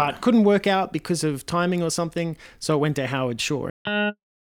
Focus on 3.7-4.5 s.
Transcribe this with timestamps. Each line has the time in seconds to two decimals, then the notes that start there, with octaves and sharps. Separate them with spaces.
3.87 G#3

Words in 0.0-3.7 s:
but couldn't work out because of timing or something, so it went to Howard Shore